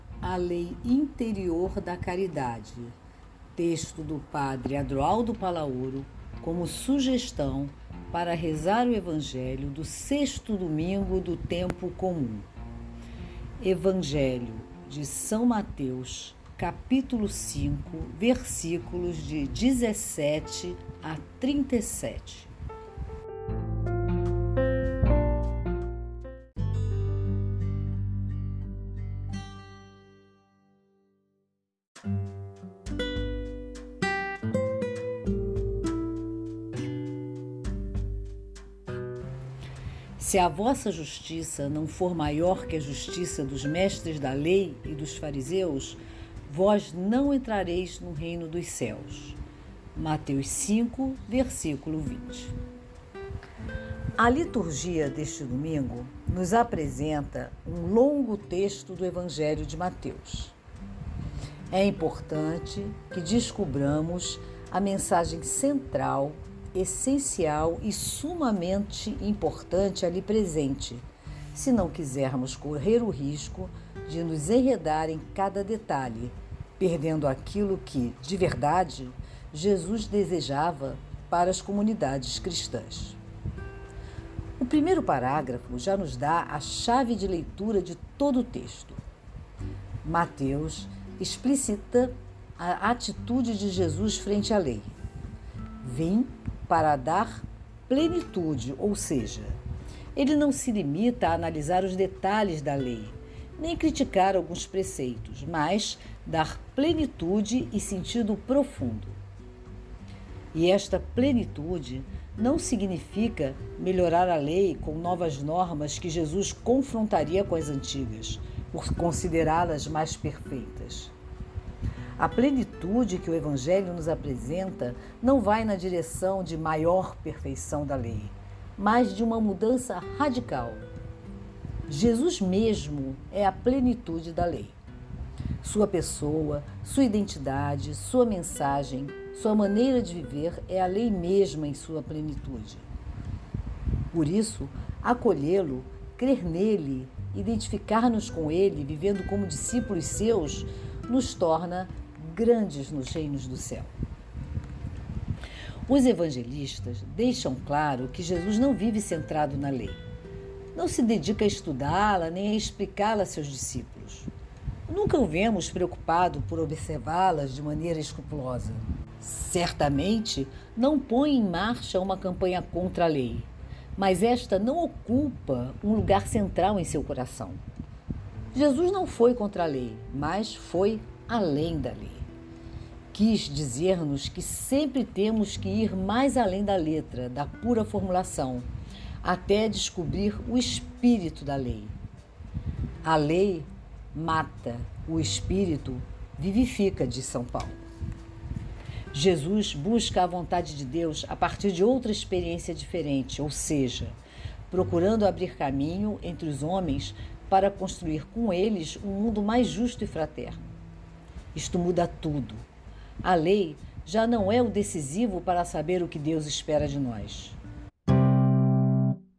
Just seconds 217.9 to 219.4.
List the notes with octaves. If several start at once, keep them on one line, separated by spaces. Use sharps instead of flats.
C3 G3